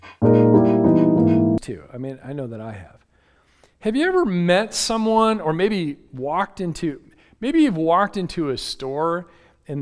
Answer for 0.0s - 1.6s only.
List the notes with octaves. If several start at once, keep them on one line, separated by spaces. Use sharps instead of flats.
A#2 G#3 D#4 A#4
G3 A#3 E4 G4
E3 G3 B3 D#4
G#2 E3 A#3 E4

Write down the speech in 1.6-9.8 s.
too. I mean, I know that I have. Have you ever met someone or maybe walked into, Maybe you've walked into a store and